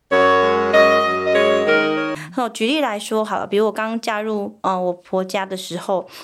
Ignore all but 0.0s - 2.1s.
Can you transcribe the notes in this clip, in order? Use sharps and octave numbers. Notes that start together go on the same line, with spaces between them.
F#2 C#5
G#3
F#2 D#5
F#2
D#5
G#3 C#5
D#3 A#4
C#5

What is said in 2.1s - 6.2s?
好，举例来说好了，比如我刚加入呃我婆家的时候，